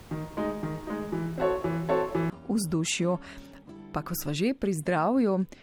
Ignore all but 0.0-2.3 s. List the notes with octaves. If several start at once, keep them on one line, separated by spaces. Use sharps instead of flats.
D#3
G#3 D#4
D#3
G#3 D#4
E3
C4 F#4 A4 C#5
E3
C4 F#4 A4 C#5
E3